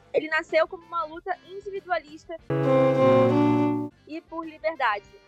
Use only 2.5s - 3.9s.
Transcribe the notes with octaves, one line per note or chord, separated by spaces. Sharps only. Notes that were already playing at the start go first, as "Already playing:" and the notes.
Already playing: C#3 E3
C4
A#2 F#3 C4
D4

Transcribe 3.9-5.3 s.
e por liberdade.